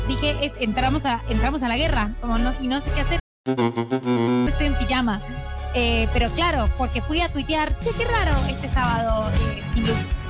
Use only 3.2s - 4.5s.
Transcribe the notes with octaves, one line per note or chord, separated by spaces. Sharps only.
C3
B2
A#2
A#2
C3
B2
A#2
B2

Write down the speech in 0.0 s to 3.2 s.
Dije, eh, entramos a, entramos a la guerra como no, y no sé qué hacer,